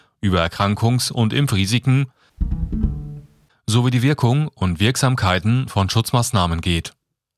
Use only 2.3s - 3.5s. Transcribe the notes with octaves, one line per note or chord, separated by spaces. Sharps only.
A#3
E3
A#3
A3
D3